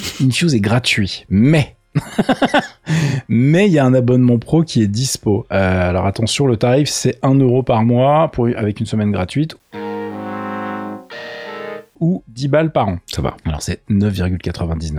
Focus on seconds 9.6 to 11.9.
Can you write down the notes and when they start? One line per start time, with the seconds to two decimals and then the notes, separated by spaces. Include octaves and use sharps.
9.74 G#2 A#4
10.11 F#3 C4
11.11 A#4 D5 D#5
11.46 G#3 A4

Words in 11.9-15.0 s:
ou 10 balles par an. Ça va. Alors c'est 9,99.